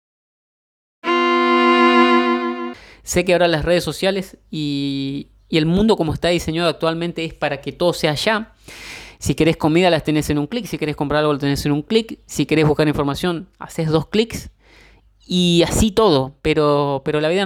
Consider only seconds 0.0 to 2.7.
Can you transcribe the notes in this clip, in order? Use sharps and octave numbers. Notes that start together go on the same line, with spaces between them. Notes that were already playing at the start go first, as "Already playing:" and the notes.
B3 F4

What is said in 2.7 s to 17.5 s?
Sé que ahora las redes sociales y, y el mundo como está diseñado actualmente es para que todo sea ya. Si querés comida las tenés en un clic, si querés comprar algo lo tenés en un clic, si querés buscar información haces dos clics y así todo, pero, pero la vida